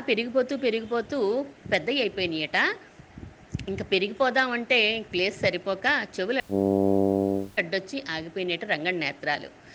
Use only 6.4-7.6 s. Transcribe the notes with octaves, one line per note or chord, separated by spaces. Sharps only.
G2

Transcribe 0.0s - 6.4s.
పెరిగిపోతూ పెరిగిపోతూ పెద్దవి అయిపోయినాయట. ఇంకా పెరిగిపోదామంటే ప్లేస్ సరిపోక చెవులు